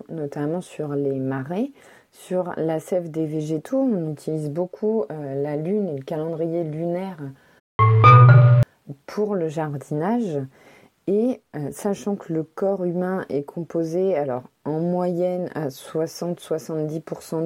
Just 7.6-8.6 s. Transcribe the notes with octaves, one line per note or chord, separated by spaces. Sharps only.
A2
B2
D3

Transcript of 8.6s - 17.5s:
pour le jardinage. Et euh, sachant que le corps humain est composé, alors en moyenne à 60-70%